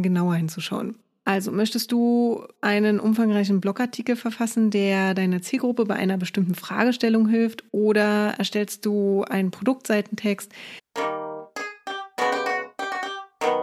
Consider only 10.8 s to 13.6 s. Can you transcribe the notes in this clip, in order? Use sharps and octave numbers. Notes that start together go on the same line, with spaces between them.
D#3 G3 A#3
G#4
G4
C#3 F3 G#3 B3 F#4
G4
F#4
G4
F#4
G4
D#3 F#3 B3